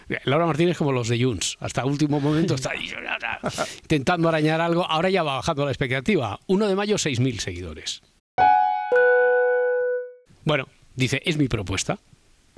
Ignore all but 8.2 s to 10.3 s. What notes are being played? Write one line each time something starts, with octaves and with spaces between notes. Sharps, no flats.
F#5 G#5
B4 F#6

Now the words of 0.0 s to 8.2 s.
Laura Martínez es como los de Junts. Hasta último momento está ahí, intentando arañar algo. Ahora ya va bajando la expectativa. 1 de mayo, 6.000 seguidores.